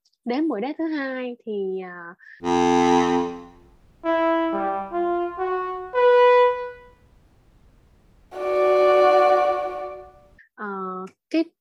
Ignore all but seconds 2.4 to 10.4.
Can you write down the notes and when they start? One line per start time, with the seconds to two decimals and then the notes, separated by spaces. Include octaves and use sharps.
2.43 F2
4.05 E4
4.53 G3
4.92 F4
5.38 F#4
5.95 B4
8.37 F#4 D5